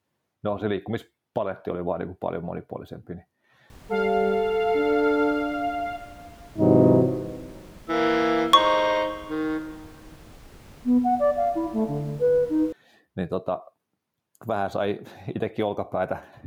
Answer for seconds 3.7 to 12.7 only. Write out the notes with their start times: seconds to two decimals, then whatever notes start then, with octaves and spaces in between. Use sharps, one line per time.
3.90 G3 A4 F5
4.76 D4
6.59 G#2 C3 E3 F#3 D#4
7.89 E3 A#3 E6
8.53 D#4 C5 C#6
9.29 D#3
10.85 B3
11.04 F#5
11.19 D5
11.36 F5
11.55 E4
11.72 A3
11.87 D3
12.19 B4
12.49 D#4